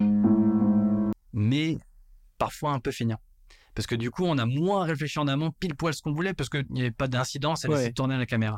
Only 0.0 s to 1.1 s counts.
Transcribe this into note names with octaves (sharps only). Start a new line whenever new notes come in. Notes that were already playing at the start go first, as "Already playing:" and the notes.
Already playing: G#2
A2
G#2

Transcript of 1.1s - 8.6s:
mais parfois un peu feignant. Parce que du coup, on a moins réfléchi en amont pile poil ce qu'on voulait parce qu'il n'y avait pas d'incidence à laisser tourner la caméra.